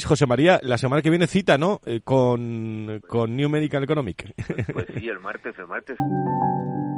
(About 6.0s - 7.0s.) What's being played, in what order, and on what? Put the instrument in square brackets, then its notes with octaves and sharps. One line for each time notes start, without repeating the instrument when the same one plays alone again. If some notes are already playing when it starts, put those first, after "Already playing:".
Already playing: [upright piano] C#3 D4 G5
F#3
B3 A5
F#3 G#5
B3
D4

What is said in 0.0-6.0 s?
José María, la semana que viene cita, ¿no? Eh, con, con New Medical Economic. Pues sí, el martes, el martes.